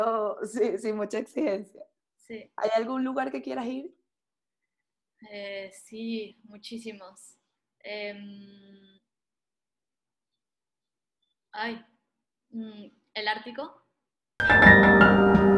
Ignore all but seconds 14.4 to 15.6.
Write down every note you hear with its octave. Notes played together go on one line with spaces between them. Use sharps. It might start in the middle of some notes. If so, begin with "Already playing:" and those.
Already playing: G6
A6
A6
G3 A#6
A6
G3 F6
G3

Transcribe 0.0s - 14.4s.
mucho, sí, sin mucha exigencia. Sí, ¿Hay algún lugar que quieras ir? Eh, sí, muchísimos. Em, ay, mm, ¿el Ártico?